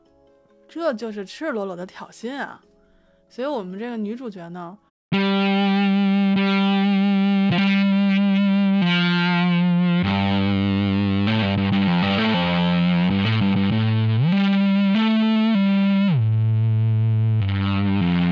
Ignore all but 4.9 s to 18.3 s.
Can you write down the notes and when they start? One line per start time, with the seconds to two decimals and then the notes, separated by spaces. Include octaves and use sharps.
5.13 G3
6.36 G3
7.51 F3
7.58 G3
8.81 F3
10.03 G2
11.27 A2
11.42 G2
11.57 G2
11.72 G2
11.87 F2
12.02 G2
12.18 A2
12.34 F2
13.10 G2
13.25 A2
13.41 G2
13.56 G2
13.72 A2
14.26 F3
14.32 G3
14.95 A3
15.55 G3
16.17 A2
17.40 G2
18.01 F2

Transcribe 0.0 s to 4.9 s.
这就是赤裸裸的挑衅啊！所以我们这个女主角呢？